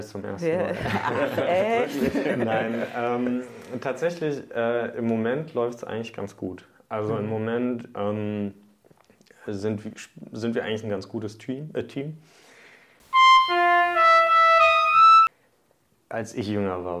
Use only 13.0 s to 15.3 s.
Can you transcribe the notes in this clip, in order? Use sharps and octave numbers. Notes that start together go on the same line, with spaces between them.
C6
F4
E5
E5
D#6
E6